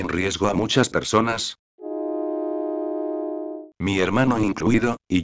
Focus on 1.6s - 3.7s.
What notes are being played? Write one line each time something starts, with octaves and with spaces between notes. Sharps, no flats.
D#4 F4 F#4 G#4